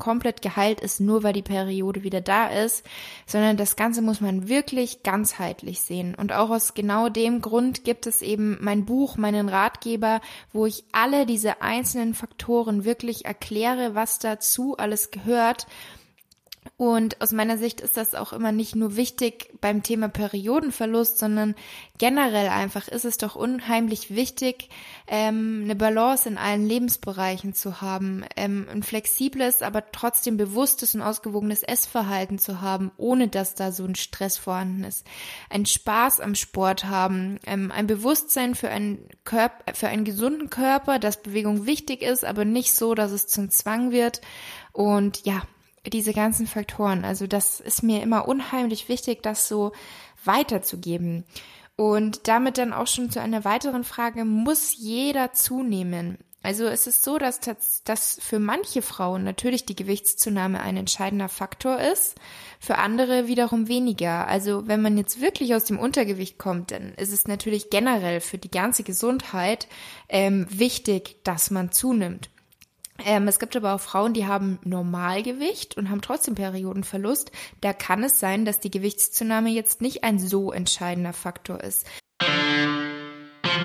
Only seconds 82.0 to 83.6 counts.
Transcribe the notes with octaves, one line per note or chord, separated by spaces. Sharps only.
F3
D3
F3